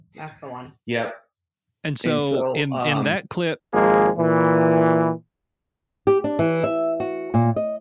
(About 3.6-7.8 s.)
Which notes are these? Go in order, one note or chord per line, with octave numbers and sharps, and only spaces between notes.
G#1 F3 G#3 A#3 G#4
A#2 E3
G4
D4
E3
E5
F#4
A#2
D#5